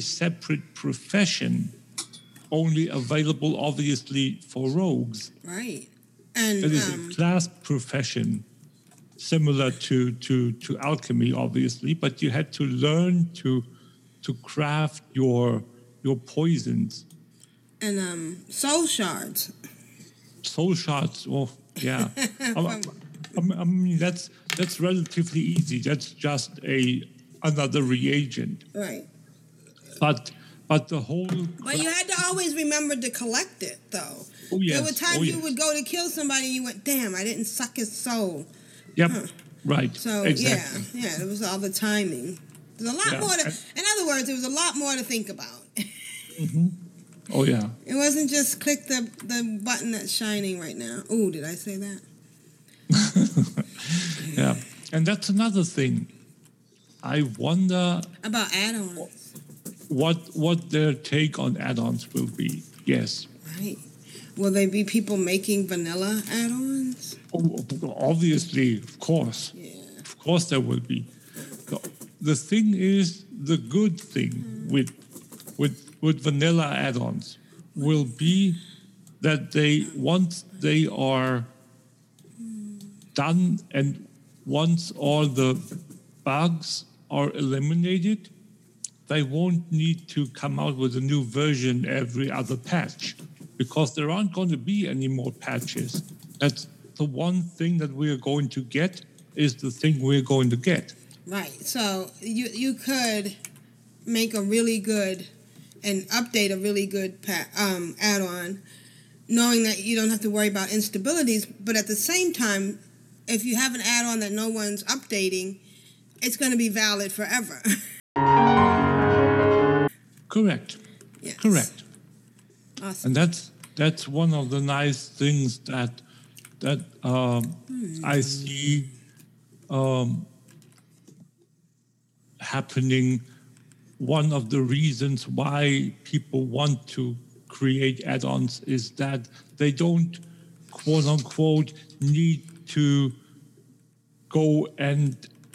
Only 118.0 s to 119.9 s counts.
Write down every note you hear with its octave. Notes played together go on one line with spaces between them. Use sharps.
C#3 A#5
A#5
A#3 G5
F#5
F#2 C6
C#3
G#2
C#4
G#3
D3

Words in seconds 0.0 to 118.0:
separate profession, only available obviously for rogues. Right. And It is um, a class profession, similar to, to, to alchemy, obviously, but you had to learn to to craft your your poisons. and um, soul shards. Soul shards, oh yeah. I, mean that's that's relatively easy. That's just a another reagent. Right. But but the whole But you had to always remember to collect it, though. Oh, yes. There were times Oh, you yes. would go to kill somebody and you went, damn, I didn't suck his soul. Yep. Huh. Right. So, exactly. yeah, yeah, it was all the timing. There's a lot Yeah. more to, in other words, there was a lot more to think about. mm-hmm. Oh yeah. It wasn't just click the, the button that's shining right now. Oh, did I say that? Yeah. And that's another thing. I wonder About add-ons, what what their take on add-ons will be. Yes. right? Will they be people making vanilla add-ons? Oh, Obviously, of course. Yeah. Of course there will be. The, thing is the good thing mm-hmm. with with with vanilla add-ons will be that they once they are done and once all the bugs are eliminated, they won't need to come out with a new version every other patch because there aren't going to be any more patches. That's the one thing that we're going to get is the thing we're going to get. Right. So you you could make a really good and update a really good pa- um, add-on, knowing that you don't have to worry about instabilities. But at the same time, if you have an add-on that no one's updating, it's going to be valid forever.